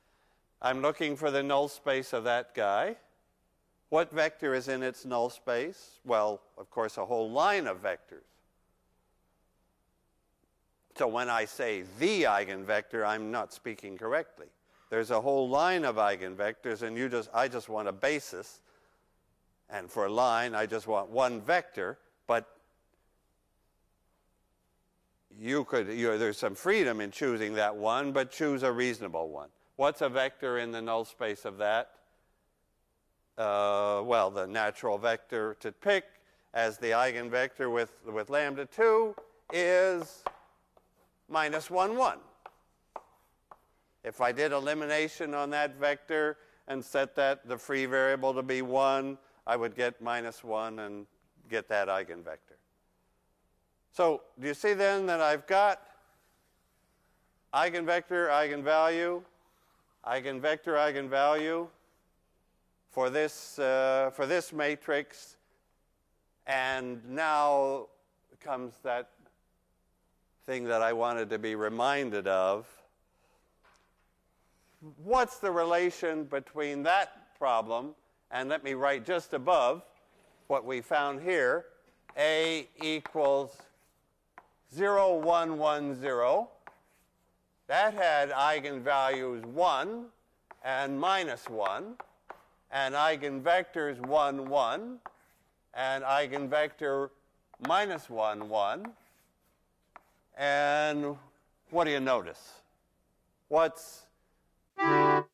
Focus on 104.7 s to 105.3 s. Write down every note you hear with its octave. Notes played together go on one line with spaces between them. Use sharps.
D3 E4 F#4 G4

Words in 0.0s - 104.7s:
I'm looking for the null space of that guy. What vector is in its null space? Well, of course, a whole line of vectors. So when I say the eigenvector, I'm not speaking correctly. There's a whole line of eigenvectors, and you just, I just want a basis. And for a line, I just want one vector, but you could, there's some freedom in choosing that one, but choose a reasonable one. What's a vector in the null space of that? Uh, well, the natural vector to pick as the eigenvector with, with lambda 2 is minus 1, 1. If I did elimination on that vector and set that the free variable to be 1, I would get minus 1 and get that eigenvector. So do you see then that I've got eigenvector, eigenvalue, eigenvector, eigenvalue for this, uh, for this matrix, and now comes that thing that I wanted to be reminded of. What's the relation between that problem and let me write just above what we found here A equals 0, 1, 1, 0. That had eigenvalues 1 and minus 1, and eigenvectors 1, 1, and eigenvector minus 1, 1. And what do you notice? What's,